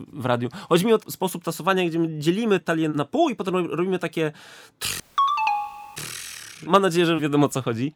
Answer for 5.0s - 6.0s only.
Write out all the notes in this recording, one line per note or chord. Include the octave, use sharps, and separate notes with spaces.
C#6
D6
A5
G#5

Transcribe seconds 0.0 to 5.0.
w radiu. Chodzi mi o sposób tasowania, gdzie my dzielimy talię na pół i potem robimy takie...